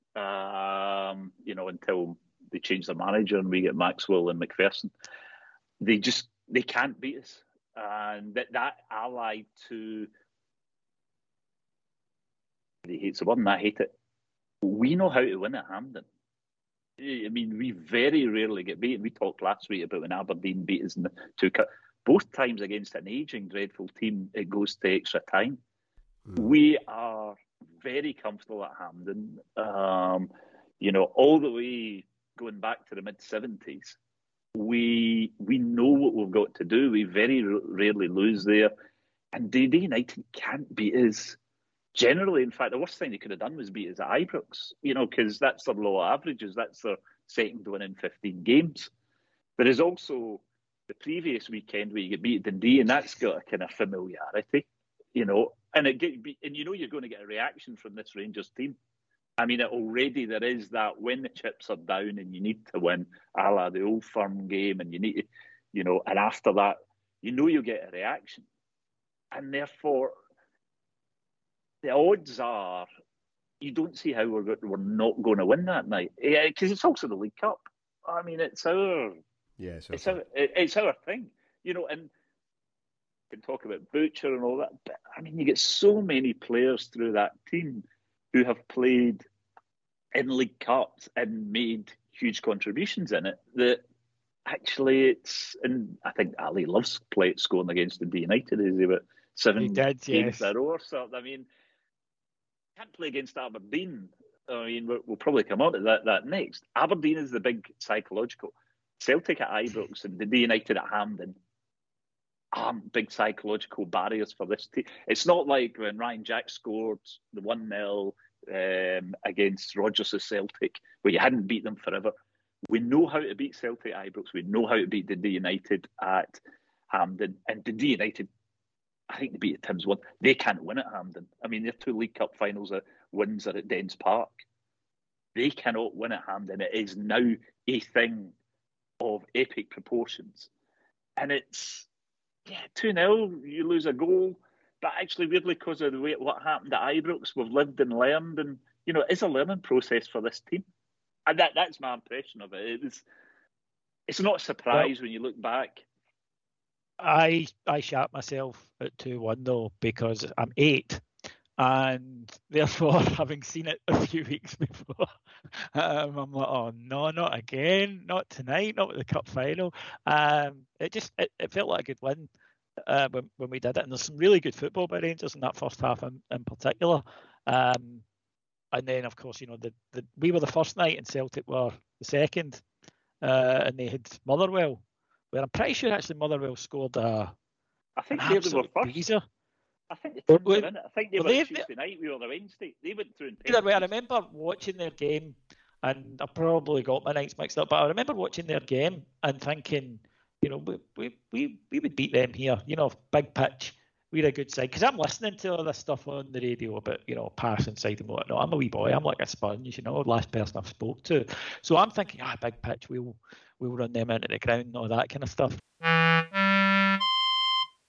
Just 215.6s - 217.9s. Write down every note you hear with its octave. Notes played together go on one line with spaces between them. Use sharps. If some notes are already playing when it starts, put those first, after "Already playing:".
E3
G3
C6